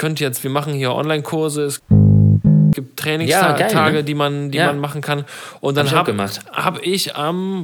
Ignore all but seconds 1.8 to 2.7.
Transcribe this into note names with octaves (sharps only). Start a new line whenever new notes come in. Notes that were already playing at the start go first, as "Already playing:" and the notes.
G#2 D#3 G#3
D#3 G#3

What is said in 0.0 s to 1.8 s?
könnt jetzt, wir machen hier Online-Kurse, es